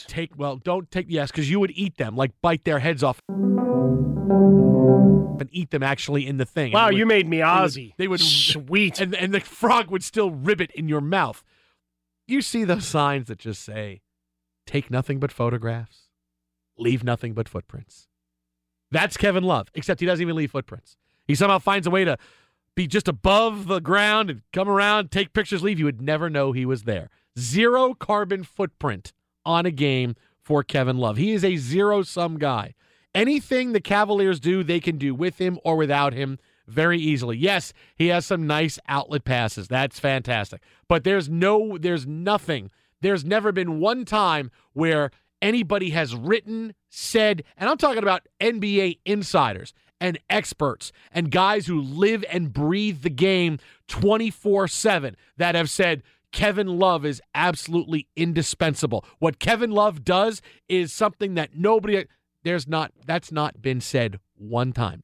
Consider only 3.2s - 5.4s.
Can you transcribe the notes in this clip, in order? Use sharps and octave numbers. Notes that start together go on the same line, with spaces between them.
G3
B3
B3
C3
D2
D2
G3
G3
D2
C3
C3
G3
D2